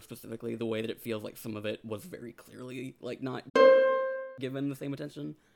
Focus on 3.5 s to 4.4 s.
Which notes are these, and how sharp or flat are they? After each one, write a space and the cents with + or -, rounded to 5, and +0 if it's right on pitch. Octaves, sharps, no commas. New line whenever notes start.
C5 +15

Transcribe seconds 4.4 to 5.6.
given the same attention